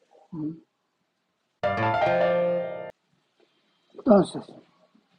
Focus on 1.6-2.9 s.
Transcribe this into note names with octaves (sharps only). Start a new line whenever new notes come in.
G2 D5 F5
A2
F5 A5
F5
F3 D#5 G5
D5 F5